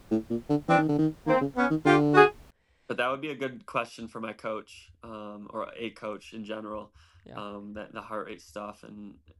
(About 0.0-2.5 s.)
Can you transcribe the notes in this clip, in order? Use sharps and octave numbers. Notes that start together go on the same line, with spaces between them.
A2
A#2
D3
E3 C4 D4
D#3
D3
D#3
D#3 A#3 C4
C#3
B3 C#4
D#3
D3 F4 G4
F#4 G#4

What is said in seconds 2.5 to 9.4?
But that would be a good question for my coach, um, or a coach in general. Yeah. Um, that the heart rate stuff, and